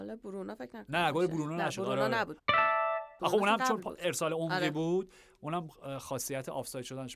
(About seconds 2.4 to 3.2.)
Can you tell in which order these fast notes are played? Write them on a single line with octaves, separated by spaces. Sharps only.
D5 E5 A5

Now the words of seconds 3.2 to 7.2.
آخه اونم چون ارسال عمقی آره. بود اونم خاصیت آفساید شدنش.